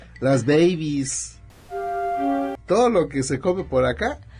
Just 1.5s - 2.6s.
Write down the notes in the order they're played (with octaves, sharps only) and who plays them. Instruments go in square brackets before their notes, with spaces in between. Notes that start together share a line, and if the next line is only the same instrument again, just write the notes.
[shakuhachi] G4 [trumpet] F5
[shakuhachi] C#4 [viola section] G4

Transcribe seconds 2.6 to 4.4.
todo lo que se come por acá